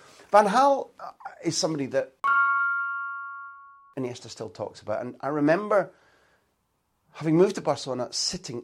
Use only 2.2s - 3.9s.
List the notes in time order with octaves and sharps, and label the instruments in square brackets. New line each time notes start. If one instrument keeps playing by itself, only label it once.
[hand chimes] C#6 F6